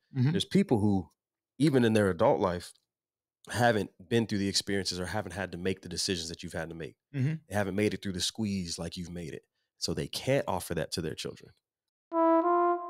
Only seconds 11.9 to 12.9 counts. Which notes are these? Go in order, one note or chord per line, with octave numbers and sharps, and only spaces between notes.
E4
F4